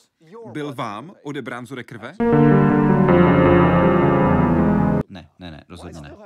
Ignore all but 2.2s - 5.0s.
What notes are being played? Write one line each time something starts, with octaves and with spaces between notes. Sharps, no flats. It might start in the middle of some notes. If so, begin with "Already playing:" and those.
Already playing: A#3
D3
G3
D3
F#3
F2
C#3
F2
E3
G3
C#3
E2
E3
G#3
C#3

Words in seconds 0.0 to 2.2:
Byl vám odebrán vzorek krve?